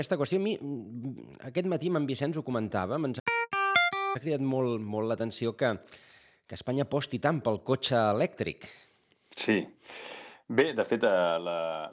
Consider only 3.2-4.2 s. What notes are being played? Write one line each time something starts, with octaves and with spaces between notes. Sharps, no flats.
A#4
G4
F5
G4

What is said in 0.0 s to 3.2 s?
aquesta qüestió. A mi, aquest matí amb en Vicenç ho comentava, ens